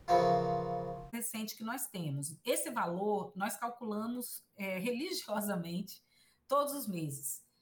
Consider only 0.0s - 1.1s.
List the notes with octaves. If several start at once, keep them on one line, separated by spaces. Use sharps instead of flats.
A#2 C#3 E3 F3 B3 C4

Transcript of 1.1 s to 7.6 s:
recente que nós temos. Esse valor nós calculamos é, religiosamente todos os meses.